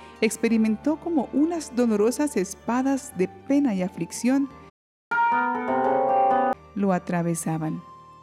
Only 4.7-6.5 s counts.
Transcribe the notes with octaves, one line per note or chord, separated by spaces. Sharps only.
A#4
B3
A4
C3
C#3
G4
B3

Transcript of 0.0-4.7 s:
experimentó como unas dolorosas espadas de pena y aflicción